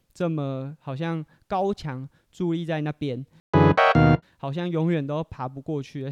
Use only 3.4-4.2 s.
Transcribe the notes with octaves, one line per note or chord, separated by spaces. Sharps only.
F#2 D3 E3 G#4 B4
A#4 C#5 D#5 E5 F#5 G5
D#2 B2 D#3 F5